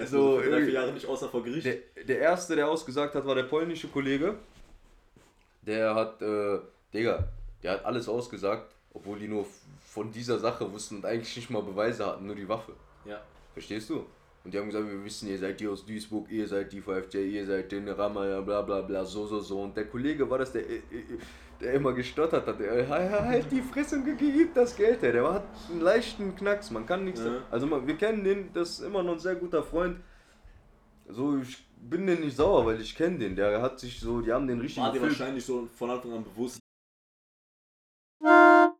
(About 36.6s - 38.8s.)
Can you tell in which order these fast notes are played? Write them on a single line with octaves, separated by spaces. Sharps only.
D#4 F5 F4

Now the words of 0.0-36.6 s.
Erst So, drei, vier Jahre nicht außer vor Gericht. Der, der erste, der ausgesagt hat, war der polnische Kollege. Der hat, äh, Digga, der hat alles ausgesagt, obwohl die nur von dieser Sache wussten und eigentlich nicht mal Beweise hatten, nur die Waffe. ja. Verstehst du? Und die haben gesagt, wir wissen, ihr seid die aus Duisburg, ihr seid die VfJ, ihr seid den Rammer, bla bla bla, so, so, so. Und der Kollege war das, der, äh, äh, der immer gestottert hat. Der, "Halt- halt die Fresse und gib das Geld her. Der hat einen leichten Knacks, man kann nichts. Ja. Also man, wir kennen den, das ist immer noch ein sehr guter Freund. So, ich bin den nicht sauer, weil ich kenne den. Der hat sich so, die haben den richtig. War dir gefilmt. wahrscheinlich so von Anfang an bewusst.